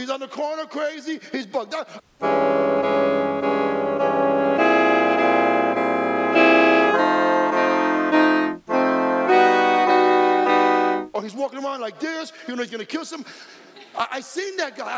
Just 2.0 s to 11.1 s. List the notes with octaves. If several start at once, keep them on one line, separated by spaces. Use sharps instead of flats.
G2 E3 G#3 C#4
G2 E3 G#3 C#4
G2 E3 G#3 C#4
G2 E3 G#3 C#4
A#2 G3 C4 E4 G#4
A#2 G3 C4 E4 G#4
A#2 G3 C4 E4 G#4
A#2 G3 C4 E4 G#4
F3 A3 C4 D#4
F3 A3 C4 D#4
F3 A3 C4 D#4
F3 A3 C4 D#4
G3 B3 D#4 F#4
G3 B3 D#4 F#4
G3 B3 D#4 F#4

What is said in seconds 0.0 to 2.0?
He's on the corner crazy. He's bugged out.